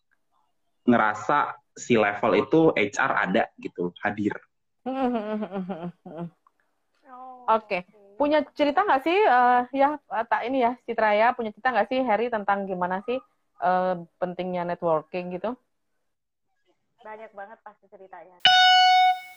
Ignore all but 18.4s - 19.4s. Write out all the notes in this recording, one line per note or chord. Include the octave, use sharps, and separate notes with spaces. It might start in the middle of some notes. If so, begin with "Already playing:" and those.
F#5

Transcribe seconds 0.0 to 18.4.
ngerasa si level itu HR ada gitu hadir. Oke. Punya cerita nggak sih, eh, ya tak ini ya, Citra ya, punya cerita nggak sih Harry tentang gimana sih eh, pentingnya networking gitu? Banyak banget pasti ceritanya